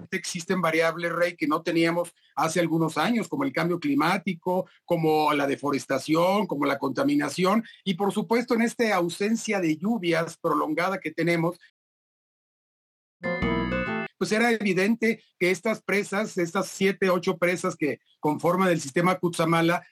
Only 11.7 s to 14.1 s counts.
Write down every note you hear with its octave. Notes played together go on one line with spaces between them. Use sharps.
F3 F#3 B3 A6 C7
B1 E3 A#3 E4 F4 D#6 C#7 F#7
G#6
C5 D6 F#6 E7
E3 A3 F4 G4